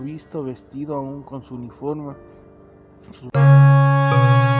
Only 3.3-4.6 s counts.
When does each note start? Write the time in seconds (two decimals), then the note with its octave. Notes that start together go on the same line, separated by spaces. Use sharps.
3.35 C#3 A#3 C#4
4.12 B2